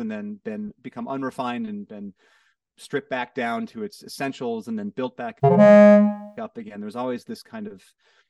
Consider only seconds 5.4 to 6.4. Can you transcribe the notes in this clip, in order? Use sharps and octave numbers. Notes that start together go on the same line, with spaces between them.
C#3
F3
G#3